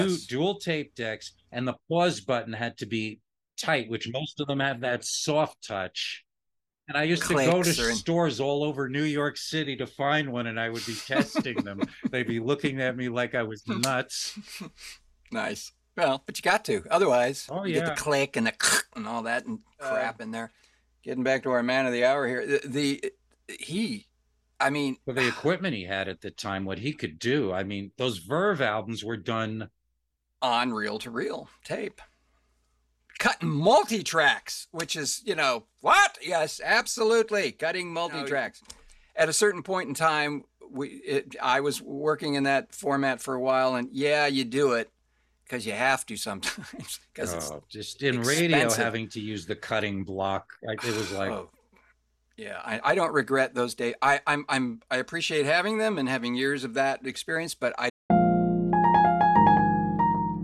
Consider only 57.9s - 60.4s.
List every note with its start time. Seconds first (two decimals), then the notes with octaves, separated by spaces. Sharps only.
58.10 A#1 A#2 F3 G#3 F5
58.73 G#5
58.84 A#5
58.94 G#5
59.05 F5
59.21 G#5
59.35 A#1 G#2 D#3 A#5
59.47 G#5
59.57 G#5
59.99 A#5
60.14 A#5